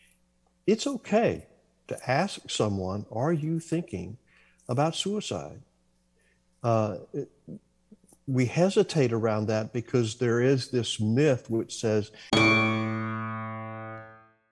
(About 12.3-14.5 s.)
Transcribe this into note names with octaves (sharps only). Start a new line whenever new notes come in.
A2 C#6 D6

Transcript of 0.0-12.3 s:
It's okay to ask someone, "Are you thinking about suicide?" Uh, we hesitate around that because there is this myth which says